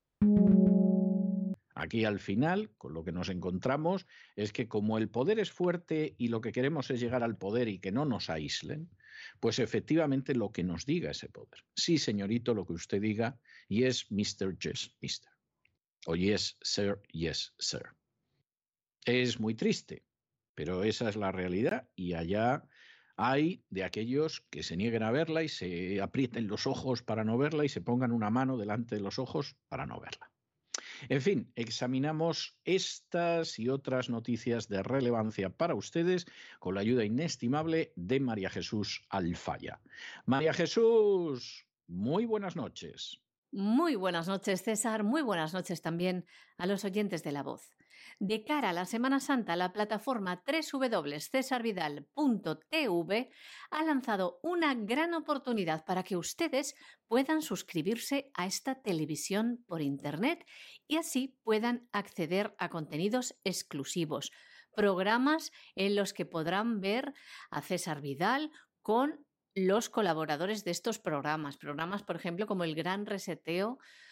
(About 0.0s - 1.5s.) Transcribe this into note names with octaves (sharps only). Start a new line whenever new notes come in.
G#3
F#3
G#3
F#3
F#3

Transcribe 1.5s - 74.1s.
Aquí al final, con lo que nos encontramos, es que como el poder es fuerte y lo que queremos es llegar al poder y que no nos aíslen, pues efectivamente lo que nos diga ese poder. Sí, señorito, lo que usted diga, y es Mr. Yes, Mr. O yes, sir, yes, sir. Es muy triste, pero esa es la realidad y allá, Hay de aquellos que se nieguen a verla y se aprieten los ojos para no verla y se pongan una mano delante de los ojos para no verla. En fin, examinamos estas y otras noticias de relevancia para ustedes con la ayuda inestimable de María Jesús Alfaya. María Jesús, muy buenas noches. Muy buenas noches, César. Muy buenas noches también a los oyentes de La Voz. De cara a la Semana Santa, la plataforma www.cesarvidal.tv ha lanzado una gran oportunidad para que ustedes puedan suscribirse a esta televisión por Internet y así puedan acceder a contenidos exclusivos, programas en los que podrán ver a César Vidal con los colaboradores de estos programas, programas por ejemplo como el Gran Reseteo